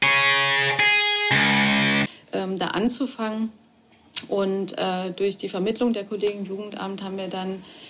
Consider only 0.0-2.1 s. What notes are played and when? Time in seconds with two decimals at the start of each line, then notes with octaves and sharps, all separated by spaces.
0.03 G#4 C#5
0.79 G#4
1.31 C#2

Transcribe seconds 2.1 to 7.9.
ähm, da anzufangen. Und äh, durch die Vermittlung der Kollegen Jugendamt haben wir dann